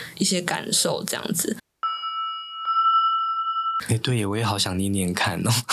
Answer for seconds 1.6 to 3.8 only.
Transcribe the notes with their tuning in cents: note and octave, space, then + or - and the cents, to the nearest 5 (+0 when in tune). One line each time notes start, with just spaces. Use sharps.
E6 +5
E6 +15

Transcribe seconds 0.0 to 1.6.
一些感受，这样子。